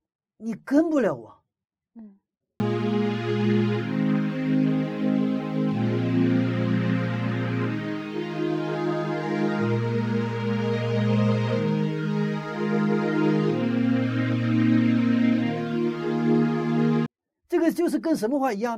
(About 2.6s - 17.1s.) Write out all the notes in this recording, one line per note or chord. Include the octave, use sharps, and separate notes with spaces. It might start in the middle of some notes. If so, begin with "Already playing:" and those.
Already playing: A#2 G#3 F4 G#4
F4
D#3 G#3 C4
C4
A#2 F3 G#3 C4
C4
D#3 G#3 D#4
F4
G#4
A#4
A#2 G#3
D#5
C5
D#3 G#3 A#4
G#4
F4
D#4
A#2 A#3 C4
D#4
D#3 A#3 F4
G#4
G#4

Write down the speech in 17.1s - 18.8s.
这个就是跟什么话一样？